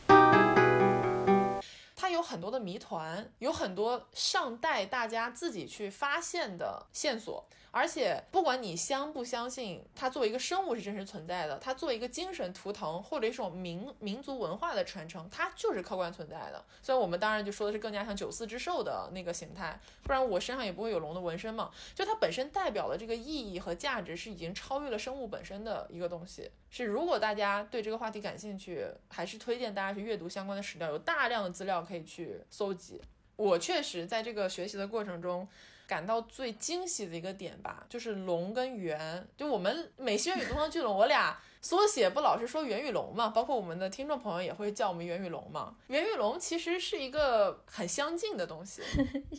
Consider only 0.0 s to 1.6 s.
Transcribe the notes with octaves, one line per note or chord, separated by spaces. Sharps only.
B2 D#4 G4
G3 E4 G#4
B2 G#4 B4
G3
B2
G3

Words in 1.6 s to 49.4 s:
它有很多的谜团，有很多尚待大家自己去发现的线索。而且，不管你相不相信它作为一个生物是真实存在的，它作为一个精神图腾或者一种民民族文化的传承，它就是客观存在的。虽然我们当然就说的是更加像九四之兽的那个形态，不然我身上也不会有龙的纹身嘛。就它本身代表的这个意义和价值是已经超越了生物本身的一个东西。是如果大家对这个话题感兴趣，还是推荐大家去阅读相关的史料，有大量的资料可以去搜集。我确实在这个学习的过程中。感到最惊喜的一个点吧，就是龙跟猿，就我们美西园与东方巨龙，我俩缩写不老是说猿与龙嘛，包括我们的听众朋友也会叫我们猿与龙嘛。猿与龙其实是一个很相近的东西，